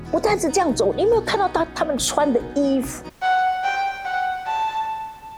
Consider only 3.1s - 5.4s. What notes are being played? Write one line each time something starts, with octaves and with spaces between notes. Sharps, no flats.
F#5
G5
F#5
A5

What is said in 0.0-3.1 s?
不但是这样走，你有没有看到他他们穿的衣服？